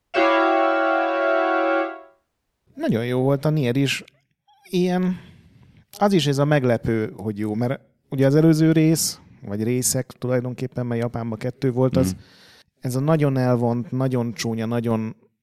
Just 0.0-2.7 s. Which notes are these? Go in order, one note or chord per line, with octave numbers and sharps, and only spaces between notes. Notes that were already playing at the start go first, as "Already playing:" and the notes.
E4 F#4 G4 C#5 E5 F5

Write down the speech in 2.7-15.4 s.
Nagyon jó volt a Nier is. Ilyen, az is ez a meglepő, hogy jó, mert ugye az előző rész, vagy részek tulajdonképpen, mert Japánban kettő volt, az, Mm. ez a nagyon elvont, nagyon csúnya, nagyon